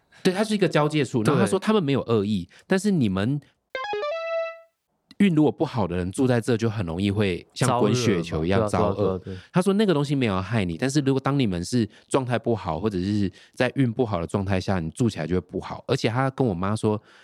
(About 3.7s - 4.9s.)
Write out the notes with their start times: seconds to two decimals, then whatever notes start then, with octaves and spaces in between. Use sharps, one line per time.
3.75 C5
3.84 G#5
3.93 G#4
4.02 D5
4.11 E5